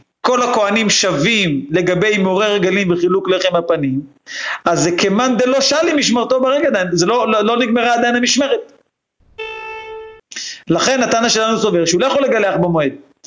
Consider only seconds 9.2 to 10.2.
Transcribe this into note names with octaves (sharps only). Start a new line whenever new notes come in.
A4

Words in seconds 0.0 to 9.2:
כל הכהנים שווים לגבי הימורי רגלים וחילוק לחם הפנים, אז זה כמאן דלא שאלי משמרתו ברגל, זה לא, לא, לא נגמרה עדיין המשמרת.